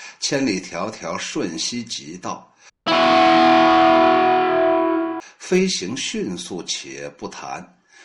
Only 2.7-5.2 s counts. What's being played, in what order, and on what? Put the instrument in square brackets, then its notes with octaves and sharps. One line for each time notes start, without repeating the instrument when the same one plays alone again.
[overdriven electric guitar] E4 F#4